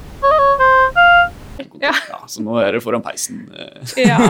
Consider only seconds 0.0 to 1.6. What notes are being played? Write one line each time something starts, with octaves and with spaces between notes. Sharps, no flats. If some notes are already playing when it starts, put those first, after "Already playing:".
C#5
D#5
C#5
C5
F5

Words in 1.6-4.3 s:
hjemmekontor. Ja. så nå er det foran peisen eh, Ja.